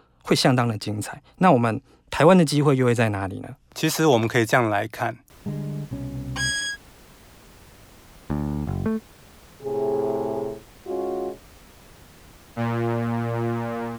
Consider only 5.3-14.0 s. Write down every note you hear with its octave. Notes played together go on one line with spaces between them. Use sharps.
D3 G3 G#3
C2 B2 C#4
G#6
D2
F#1
A3
A2 C3 G#4
G#3 C#4 F4 F#4
A#2